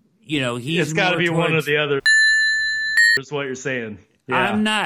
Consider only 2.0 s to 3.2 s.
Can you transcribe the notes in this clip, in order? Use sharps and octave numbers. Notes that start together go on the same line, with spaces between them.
A6
A#6